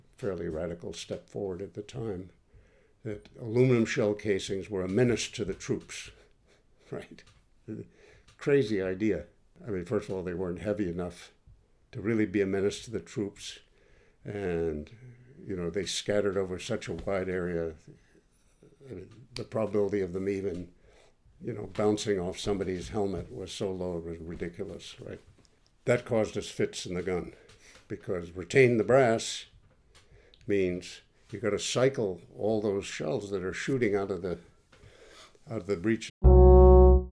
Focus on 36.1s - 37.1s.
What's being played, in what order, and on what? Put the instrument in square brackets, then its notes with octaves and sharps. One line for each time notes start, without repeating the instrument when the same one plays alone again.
[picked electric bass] C2 [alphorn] F#3